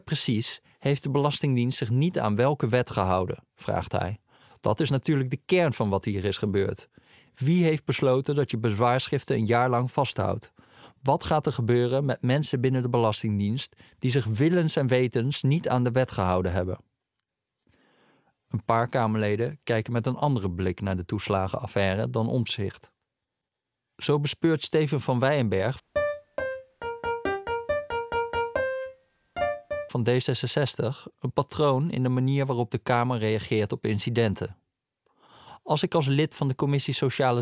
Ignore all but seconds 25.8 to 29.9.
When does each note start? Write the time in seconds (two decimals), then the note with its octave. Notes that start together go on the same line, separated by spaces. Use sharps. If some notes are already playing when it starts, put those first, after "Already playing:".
25.96 D5
26.38 C5
26.82 A#4
27.04 A#4
27.25 G4
27.47 A#4
27.69 D5
27.90 A#4
28.12 A#4
28.33 A#4
28.56 C5
29.36 F5
29.41 D5
29.71 D5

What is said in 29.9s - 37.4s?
van D66 een patroon in de manier waarop de Kamer reageert op incidenten. Als ik als lid van de Commissie Sociale